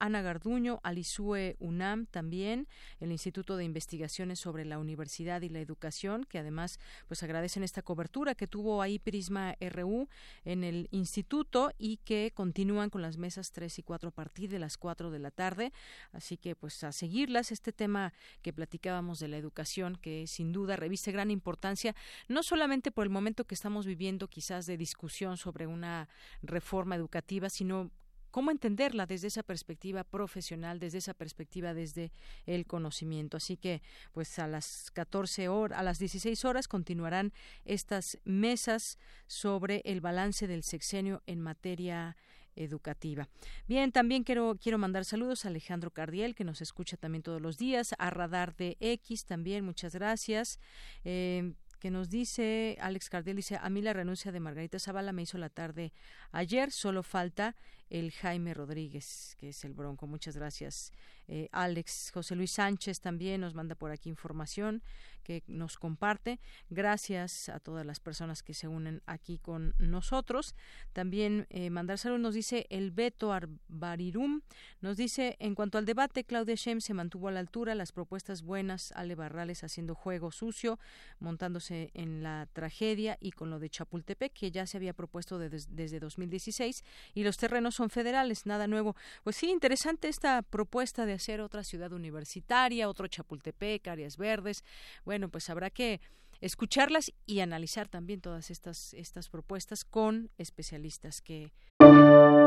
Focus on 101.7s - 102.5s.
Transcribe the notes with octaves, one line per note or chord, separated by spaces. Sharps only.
D3 D5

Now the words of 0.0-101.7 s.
Ana Garduño, Alisue UNAM también, el Instituto de Investigaciones sobre la Universidad y la Educación, que además pues agradecen esta cobertura que tuvo ahí Prisma RU en el instituto y que continúan con las mesas 3 y 4 a partir de las 4 de la tarde. Así que pues a seguirlas. Este tema que platicábamos de la educación, que sin duda reviste gran importancia, no solamente por el momento que estamos viviendo quizás de discusión sobre una reforma educativa, sino cómo entenderla desde esa perspectiva profesional, desde esa perspectiva desde el conocimiento. Así que, pues a las 14 horas, a las 16 horas continuarán estas mesas sobre el balance del sexenio en materia educativa. Bien, también quiero, quiero mandar saludos a Alejandro Cardiel, que nos escucha también todos los días, a Radar de X también, muchas gracias. Eh, que nos dice Alex Cardiel, dice, a mí la renuncia de Margarita Zavala me hizo la tarde ayer, solo falta el Jaime Rodríguez, que es el Bronco. Muchas gracias, eh, Alex. José Luis Sánchez también nos manda por aquí información que nos comparte. Gracias a todas las personas que se unen aquí con nosotros. También eh, mandar saludos nos dice el Beto Arbarirum. Nos dice, en cuanto al debate, Claudia Shem se mantuvo a la altura, las propuestas buenas, Ale Barrales haciendo juego sucio, montándose en la tragedia y con lo de Chapultepec, que ya se había propuesto desde 2016, y los terrenos son federales, nada nuevo. Pues sí, interesante esta propuesta de hacer otra ciudad universitaria, otro Chapultepec, áreas verdes. Bueno, pues habrá que escucharlas y analizar también todas estas, estas propuestas con especialistas que